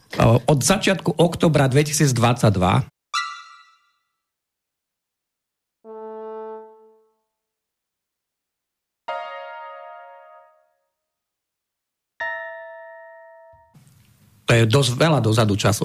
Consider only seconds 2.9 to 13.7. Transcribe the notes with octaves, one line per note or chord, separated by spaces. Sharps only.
D6 E6 F6 B6
A3
C#5 D#5 F5 A#5
E5 A#5 A6 A#6